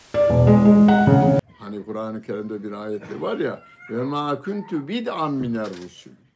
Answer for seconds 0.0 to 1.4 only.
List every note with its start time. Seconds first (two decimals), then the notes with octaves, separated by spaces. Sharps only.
0.14 D5
0.30 E1
0.47 G#3
0.65 G#3
0.88 F#5
1.07 C#3
1.22 C#3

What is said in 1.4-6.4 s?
Hani Kur'an-ı Kerim'de bir ayette var ya ve ma kuntu bid'an miner rusul.